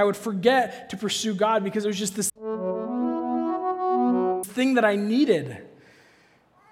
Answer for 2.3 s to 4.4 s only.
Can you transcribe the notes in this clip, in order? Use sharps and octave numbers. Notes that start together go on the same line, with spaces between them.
A3
F#3
A3
B3
E4
B3
E4
F#4
F#4
F#4
B3
F#3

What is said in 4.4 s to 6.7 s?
thing that I needed.